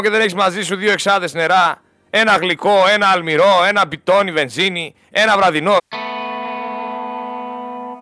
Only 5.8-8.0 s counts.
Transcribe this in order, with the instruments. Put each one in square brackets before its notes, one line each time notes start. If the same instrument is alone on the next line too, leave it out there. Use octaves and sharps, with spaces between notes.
[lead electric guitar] A3 B3